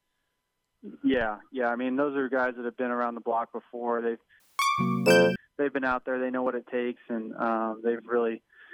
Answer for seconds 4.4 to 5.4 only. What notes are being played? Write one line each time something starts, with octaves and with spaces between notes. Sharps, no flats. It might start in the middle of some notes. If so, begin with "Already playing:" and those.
C#6 D6
C3 F#3 A#3
F2 F#3 G6 D7 E7